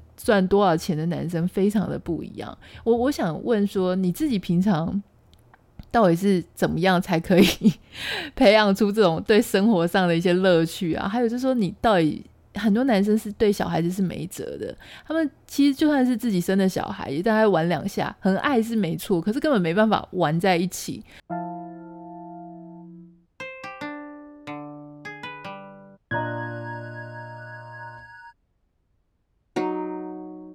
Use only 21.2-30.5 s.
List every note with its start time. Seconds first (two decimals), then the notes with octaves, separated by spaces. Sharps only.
21.30 F3 E4 E5 F5 A5
23.40 C5
23.64 G4
23.81 D4
24.47 D3
25.05 G#4
25.23 B4
25.44 G3
26.11 A#2 D4 D#5 A#5 F#6 G#6
29.56 F#3 D#4